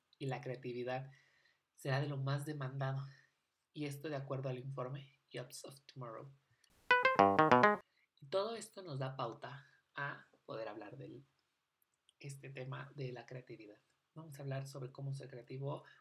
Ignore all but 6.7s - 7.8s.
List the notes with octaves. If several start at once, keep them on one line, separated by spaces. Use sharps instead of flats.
B4
C5
G2
D#3
B2
G#3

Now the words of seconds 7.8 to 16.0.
Y todo esto nos da pauta a poder hablar de este tema de la creatividad. Vamos a hablar sobre cómo ser creativo,